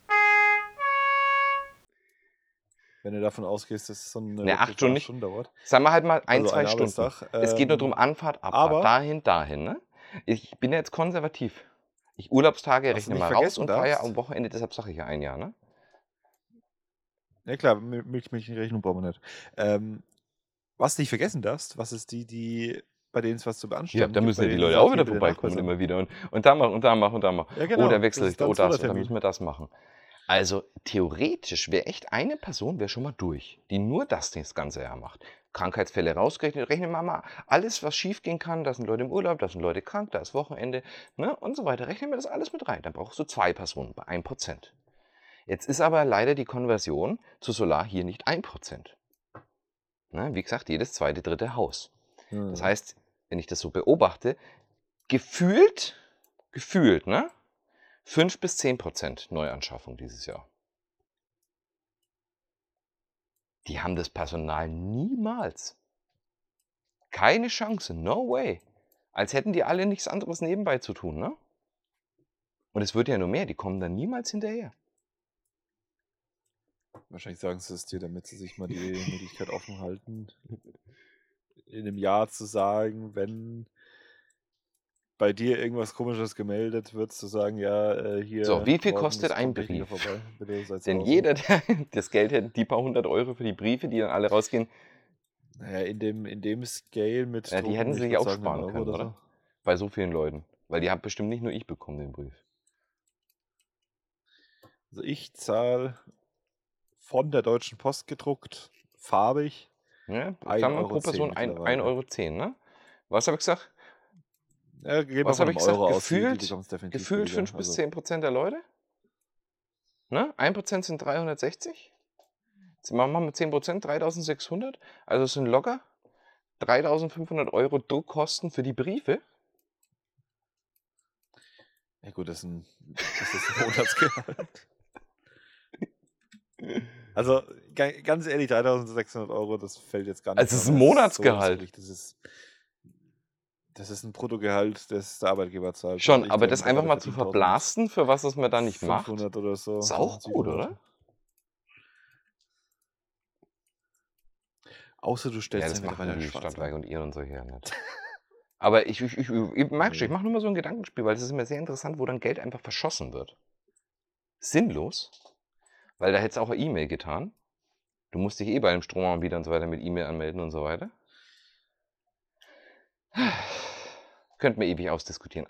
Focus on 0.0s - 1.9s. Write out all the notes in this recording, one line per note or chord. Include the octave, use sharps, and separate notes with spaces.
G#4
C#5